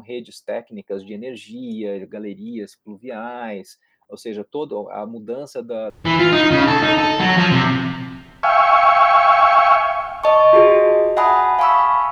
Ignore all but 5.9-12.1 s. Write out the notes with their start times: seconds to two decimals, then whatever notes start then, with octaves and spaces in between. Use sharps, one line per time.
6.05 E3
6.19 F4
6.33 D#4
6.52 C#3
6.68 A4
6.82 D#4
6.98 A4
7.20 F#3
7.37 F3
7.52 C3
8.43 E5 F5 G5 G#5 C#6
10.24 D#5 A5 C#6
10.53 F4 F#4 G#4 D#5
11.17 E5 F#5 G#5 A5 B5 D#6
11.59 F5 G#5 A5 B5 C#6 E6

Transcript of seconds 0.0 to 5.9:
redes técnicas de energia, galerias pluviais, ou seja, toda a mudança da,